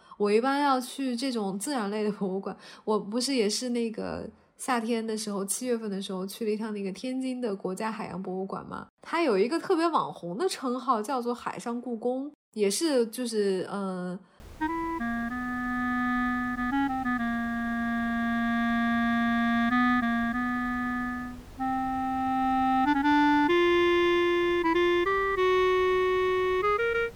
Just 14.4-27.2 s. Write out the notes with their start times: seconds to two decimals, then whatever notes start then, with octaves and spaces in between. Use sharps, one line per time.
14.61 D#4
14.68 E4
15.00 A#3
15.30 B3
16.57 B3
16.72 C#4
16.88 C4
17.04 B3
17.19 A#3
19.71 B3
20.02 A#3
20.33 B3
21.59 C4
22.86 D4
22.94 C#4
23.03 D4
23.49 F4
24.64 E4
24.75 F4
25.06 G4
25.37 F#4
26.63 G#4
26.78 A#4
26.94 A#4